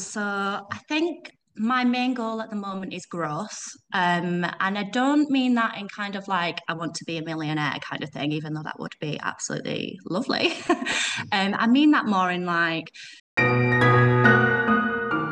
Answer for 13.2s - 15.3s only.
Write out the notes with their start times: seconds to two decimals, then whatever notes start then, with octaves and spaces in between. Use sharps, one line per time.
13.37 B2 A#6 D7
13.72 A#6
13.81 B2 G#6 B6
14.24 A#3 F#6 A#6
14.67 A#3 D#6 F#6
15.11 D#3 D6 F6